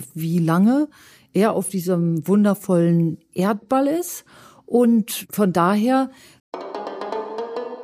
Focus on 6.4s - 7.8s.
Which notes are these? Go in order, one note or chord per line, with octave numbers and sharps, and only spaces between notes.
F#3
G3
G#3
G3
G#3
A3
A#3
B3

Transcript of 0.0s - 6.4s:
wie lange er auf diesem wundervollen Erdball ist. Und von daher,